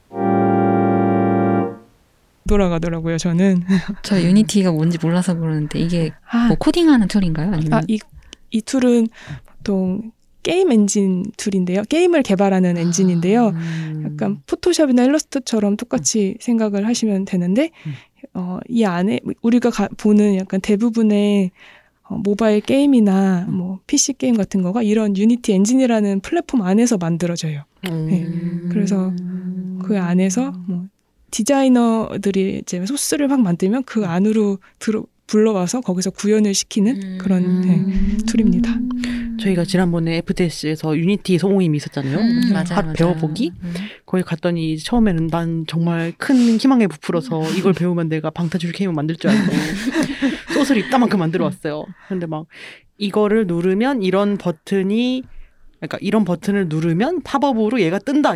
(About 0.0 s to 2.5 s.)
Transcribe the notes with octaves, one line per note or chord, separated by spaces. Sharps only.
A2 G3 C#4 F4 G4 A#4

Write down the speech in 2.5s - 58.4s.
돌아가더라고요. 저는. 저 유니티가 뭔지 몰라서 그러는데 이게 아, 뭐 코딩하는 tool인가요? 아니면 아, 이, 이 tool은 보통 게임 엔진 tool인데요. 게임을 개발하는 엔진인데요. 음. 약간 포토샵이나 일러스트처럼 똑같이 생각을 하시면 되는데, 음. 어, 이 안에 우리가 가- 보는 약간 대부분의 어, 모바일 게임이나 음. 뭐 PC 게임 같은 거가 이런 유니티 엔진이라는 플랫폼 안에서 만들어져요. 네. 음. 그래서 그 안에서 뭐 디자이너들이 이제 소스를 막 만들면 그 안으로 들어 불러와서 거기서 구현을 시키는 음. 그런 네, tool입니다. 저희가 지난번에 FDSC에서 유니티 소모임이 있었잖아요. 음, 맞아요, 핫 맞아요. 배워보기. 음. 거기 갔더니 처음에는 난 정말 큰 희망에 부풀어서 이걸 배우면 내가 방탈출 게임을 만들 줄 알고 소스를 이따만큼 만들어 왔어요. 근데 막 이거를 누르면 이런 버튼이 그러니까 이런 버튼을 누르면 팝업으로 얘가 뜬다.